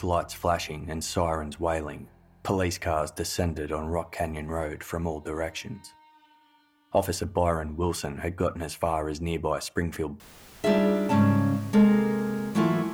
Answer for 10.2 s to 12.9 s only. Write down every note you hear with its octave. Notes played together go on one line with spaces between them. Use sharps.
G3 D4 D#4 F4 G#4 E5
G#2 C#3 G3 C#4 A5
C3 G#3 A#3 A4 A#4 C5
E3 F#3 A3 A#3 E4 F4